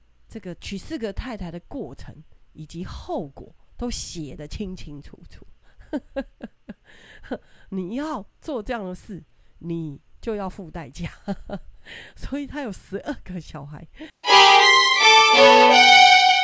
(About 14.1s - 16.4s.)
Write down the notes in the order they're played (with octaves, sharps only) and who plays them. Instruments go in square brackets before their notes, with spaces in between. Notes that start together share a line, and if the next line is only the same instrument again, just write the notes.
[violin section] G4 G#4 A#4 G#5 B5
C6 B6
A4 D6
B3 A4 C#5
F#5 G5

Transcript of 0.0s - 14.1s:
这个娶四个太太的过程以及后果都写得清清楚楚。你要做这样的事，你就要付代价。所以他有十二个小孩